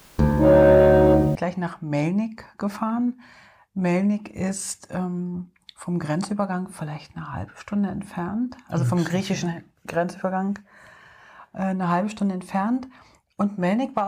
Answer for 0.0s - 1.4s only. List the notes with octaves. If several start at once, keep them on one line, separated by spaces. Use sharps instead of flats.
D2
F#3 D#4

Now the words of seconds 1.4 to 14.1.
gleich nach Melnik gefahren. Melnik ist ähm, vom Grenzübergang vielleicht eine halbe Stunde entfernt, also vom griechischen Grenzübergang äh, eine halbe Stunde entfernt. Und Melnik war